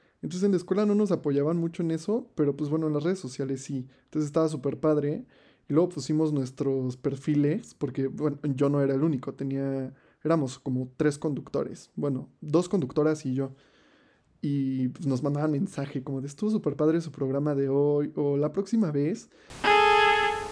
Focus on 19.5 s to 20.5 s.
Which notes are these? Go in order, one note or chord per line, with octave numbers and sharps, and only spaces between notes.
G#4 A4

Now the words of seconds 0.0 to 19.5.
Entonces en la escuela no nos apoyaban mucho en eso, pero pues bueno, en las redes sociales sí. Entonces estaba súper padre. Y luego pusimos nuestros perfiles, porque bueno, yo no era el único, tenía, éramos como tres conductores, bueno, dos conductoras y yo y pues, nos mandaban mensaje como de estuvo súper padre su programa de hoy o la próxima vez